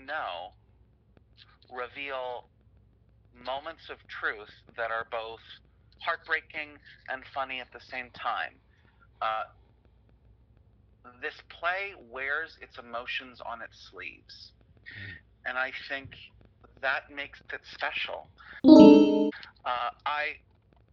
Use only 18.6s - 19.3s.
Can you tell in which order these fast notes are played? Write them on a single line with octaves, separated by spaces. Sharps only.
C4 D#4 D4 A4 G#3